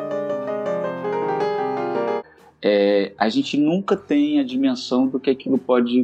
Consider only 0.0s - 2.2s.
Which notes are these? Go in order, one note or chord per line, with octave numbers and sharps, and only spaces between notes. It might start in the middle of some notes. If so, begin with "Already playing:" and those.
Already playing: D3 G3 G#3 D5 D#5
G#3 D5
C3 D5
G#3 D#5
F3 D5
C3 C5
G#3 G#4
A#4
D#3
G4
G3 G#4
C3 G4
G3 F4
G3 A#3
G#4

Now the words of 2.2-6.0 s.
é, a gente nunca tem a dimensão do que aquilo pode